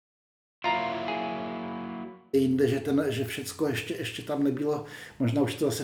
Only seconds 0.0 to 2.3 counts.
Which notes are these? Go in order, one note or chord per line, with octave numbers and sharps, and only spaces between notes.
F#3 A#3 E4 F4 A#5
G#4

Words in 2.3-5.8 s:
jinde, že, ten, že všecko ještě, ještě tam nebylo, možná už to zase